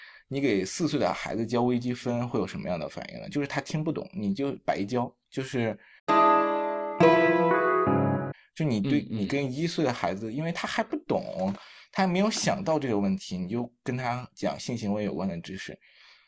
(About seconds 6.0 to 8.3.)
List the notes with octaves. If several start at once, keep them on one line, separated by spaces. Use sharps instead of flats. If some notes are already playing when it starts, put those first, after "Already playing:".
G#3 D4 E4
F3 E4 B4
F#4 G#4
G#2 C#3 F#3